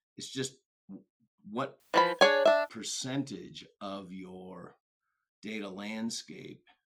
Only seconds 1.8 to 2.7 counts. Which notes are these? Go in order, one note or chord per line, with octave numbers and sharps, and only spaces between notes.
E3 F3 B5
D4 G#4 C#5 G#5
D4 E5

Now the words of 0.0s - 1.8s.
it's just what